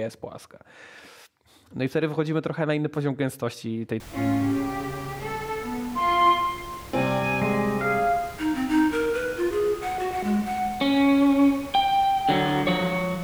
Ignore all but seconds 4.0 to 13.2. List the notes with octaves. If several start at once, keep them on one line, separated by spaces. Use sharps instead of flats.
A2 C#4 F4
C#3 G4
A4
B3
F4 C6
G2 C3 G3 C4 G#5
G#3
G#4 F5
D#4
C4
D#4
A#4
B4
F4
G#4
F#5
F#4
F#5
G#3
F#5
C#4
G5
D3 F#3
F3 C#5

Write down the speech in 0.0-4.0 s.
jest płaska. No i wtedy wychodzimy trochę na inny poziom gęstości tej